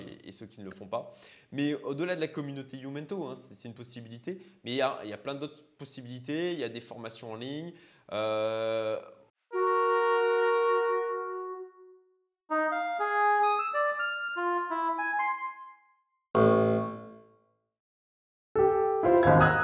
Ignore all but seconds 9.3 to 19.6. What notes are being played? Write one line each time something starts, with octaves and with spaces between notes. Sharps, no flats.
F#4 A#4
D#4
F5
G#4
D#6
E6
D5
F6
F4
E4
G#5
C6
A1
G4 A4
E4 F4 C5
G#1 D#2 G#2 F5 G#6
A#5 D#6 E6 F#6 G#6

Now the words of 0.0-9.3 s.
et, ceux qui ne le font pas. Mais au-delà de la communauté Youmento, c'est une possibilité. Mais il y a, y a plein d'autres possibilités. Il y a des formations en ligne. Euh,